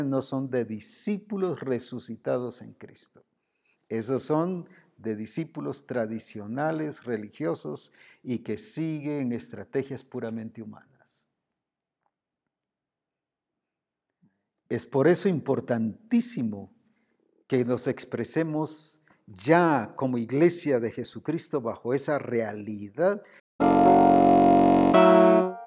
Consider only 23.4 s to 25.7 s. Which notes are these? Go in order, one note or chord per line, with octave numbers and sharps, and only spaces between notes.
F#1 A4 D5 F5
F#3 F#4 F5
F#3 A3 E4 A#4 E5 G5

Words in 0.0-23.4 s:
no son de discípulos resucitados en Cristo. Esos son de discípulos tradicionales religiosos y que siguen estrategias puramente humanas. Es por eso importantísimo que nos expresemos ya como iglesia de Jesucristo bajo esa realidad